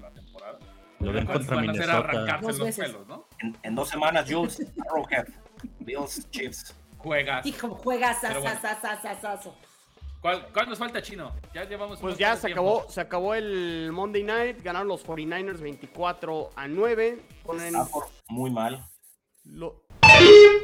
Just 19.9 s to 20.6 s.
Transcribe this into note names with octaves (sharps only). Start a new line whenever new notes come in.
A5
D#5
D5
F4
G#4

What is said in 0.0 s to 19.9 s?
la temporada. Lo ven contra van a hacer arrancarse los pelos, ¿no? En, en, dos semanas, Jules, Arrowhead, Bills, Chiefs. Juegas. Hijo, juegas, asasasasasaso. ¿Cuál, ¿Cuál, nos falta, Chino? Ya llevamos. Pues ya se acabó, se acabó el Monday Night. Ganaron los 49ers 24 a 9. Ponen... muy mal. Lo,